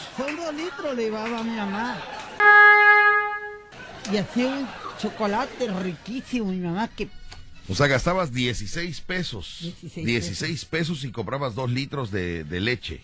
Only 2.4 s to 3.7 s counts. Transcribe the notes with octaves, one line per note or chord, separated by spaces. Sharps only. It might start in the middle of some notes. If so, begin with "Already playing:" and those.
Already playing: G#4